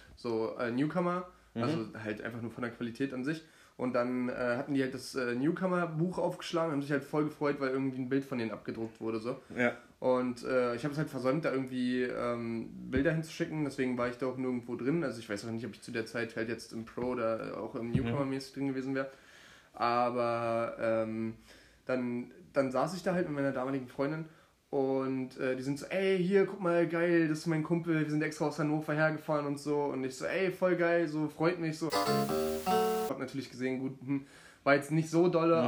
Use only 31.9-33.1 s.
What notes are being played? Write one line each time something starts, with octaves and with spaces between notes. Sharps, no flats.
D4 F4 G#4 B4
C#2 F4 A4
D#2
F#3 A3